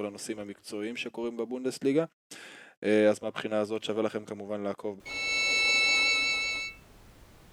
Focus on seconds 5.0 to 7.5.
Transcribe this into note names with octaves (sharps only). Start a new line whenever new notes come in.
E6 C#7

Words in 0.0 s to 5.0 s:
לנושאים המקצועיים שקורים בבונדסליגה. אה, אז מהבחינה הזאת שווה לכם כמובן לעקוב